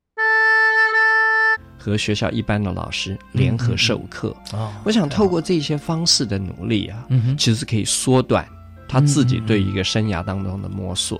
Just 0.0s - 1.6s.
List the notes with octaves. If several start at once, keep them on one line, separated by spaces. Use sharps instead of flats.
A4
A4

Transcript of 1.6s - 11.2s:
和学校一般的老师联合授课。哦，我想透过这些方式的努力啊，嗯。其实可以缩短他自己对一个生涯当中的摸索。